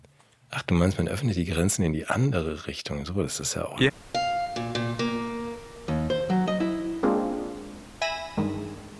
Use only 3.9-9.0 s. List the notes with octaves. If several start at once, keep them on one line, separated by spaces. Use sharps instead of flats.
F5
A#2
A#2
A#3
D#2
C5
F#3
D#5
E4
G#3 A#3 C4 D4 F4 G#4
E5 G#5 B5 E6 A#6 D#7
G2 D#3 G#3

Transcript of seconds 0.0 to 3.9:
Ach, du meinst, man öffnet die Grenzen in die andere Richtung. So, das ist ja auch Ja.